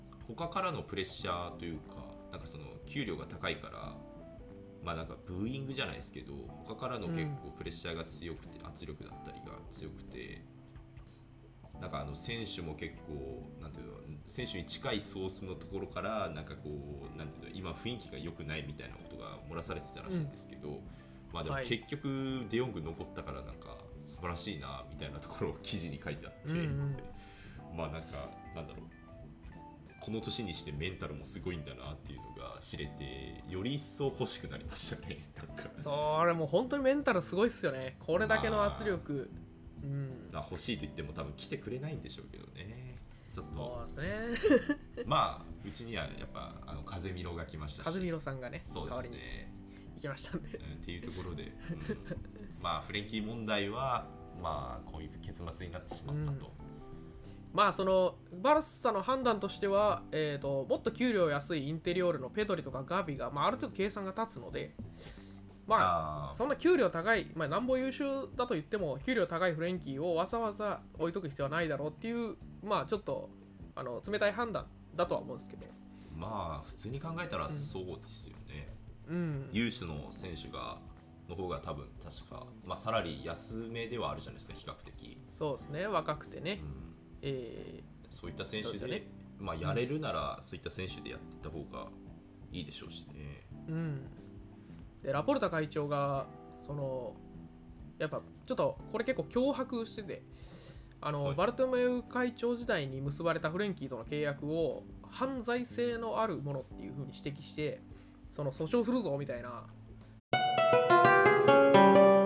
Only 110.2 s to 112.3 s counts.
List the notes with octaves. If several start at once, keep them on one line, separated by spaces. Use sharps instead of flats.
F#5
E5
B4
F4
G4
G#4
C#4
G3
D5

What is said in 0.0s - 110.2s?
他からのプレッシャーというかなんかその給料が高いからまあなんかブーイングじゃないですけど他からの結構プレッシャーが強くて、圧力だったりが強くてなんかあの選手も結構なんていうの選手に近いソースのところからなんかこうなんていうの今雰囲気が良くないみたいなことが漏らされてたらしいんですけど、まあでもはい結局デヨング残ったからなんか素晴らしいなみたいなところを記事に書いてあって、うんうんまあなんかなんだろうこの年にしてメンタルもすごいんだなっていうのが知れてより一層欲しくなりましたねなんかそれもう本当にメンタルすごいっすよね。これだけの圧力。うん。まあ欲しいと言っても多分来てくれないんでしょうけどね。ちょっと。そうですね。まあうちにはやっぱあの風見ろが来ましたし。カズミロさんがね、そうで代わりにすね行きましたんで。うんっていうところで、うん。まあフレンキー問題はまあこういう結末になってしまったと、まあそのバルッサの判断としては、えー、ともっと給料安いインテリオールのペドリとかガビが、まあ、ある程度計算が立つのでまあそんな給料高い、まあ、なんぼ優秀だと言っても給料高いフレンキーをわざわざ置いとく必要はないだろうっていうまあちょっとあの冷たい判断だとは思うんですけど。まあ普通に考えたらそうですよね、うん。ユースの選手がの方が多分確か、まあ、サラリー安めではあるじゃないですか比較的、そうですね若くてね、うん、えそういった選手でね。まあ、やれるならそういった選手でやってった方がいいでしょうしね。ーうんでラポルタ会長がそのやっぱちょっとこれ結構脅迫しててあの、はい。バルトメウ会長時代に結ばれたフレンキーとの契約を犯罪性のあるものっていうふうに指摘してその訴訟するぞみたいな